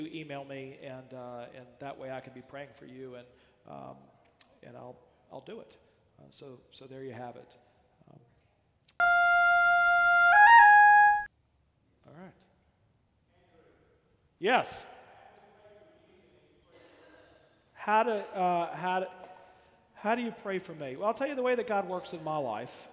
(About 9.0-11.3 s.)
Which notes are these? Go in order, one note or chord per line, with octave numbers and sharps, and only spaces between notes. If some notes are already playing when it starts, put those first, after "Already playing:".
Already playing: F5
G#5
A#5
G#5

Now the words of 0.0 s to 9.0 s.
email me, and, uh, and that way I can be praying for you, and, um, and I'll, I'll do it. Uh, so, so there you have it. Um,